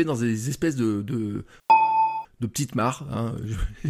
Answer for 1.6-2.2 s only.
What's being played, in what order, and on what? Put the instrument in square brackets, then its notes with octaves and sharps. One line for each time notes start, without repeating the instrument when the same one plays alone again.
[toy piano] A5